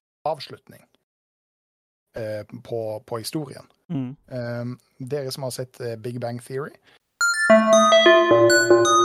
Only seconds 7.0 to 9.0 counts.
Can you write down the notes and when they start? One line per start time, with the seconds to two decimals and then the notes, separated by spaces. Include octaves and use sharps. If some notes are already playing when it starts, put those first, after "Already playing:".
7.21 F6
7.34 A6
7.50 A3
7.73 D#6
7.92 E5
8.06 F4
8.31 A#2
8.50 F#6
8.70 A#2
8.85 D#6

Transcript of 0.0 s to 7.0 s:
avslutning eh, på, på historien. Mm. Eh, dere som har sett eh, Big Bang Theory,